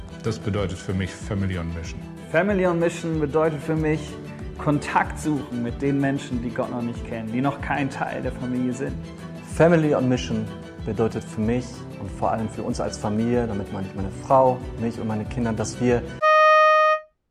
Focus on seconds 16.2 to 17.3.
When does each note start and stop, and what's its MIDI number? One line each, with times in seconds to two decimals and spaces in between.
16.22 16.93 75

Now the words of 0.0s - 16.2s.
Das bedeutet für mich Family on Mission. Family on Mission bedeutet für mich Kontakt suchen mit den Menschen, die Gott noch nicht kennen, die noch kein Teil der Familie sind. Family on Mission bedeutet für mich und vor allem für uns als Familie, damit meine ich meine Frau, mich und meine Kinder, dass wir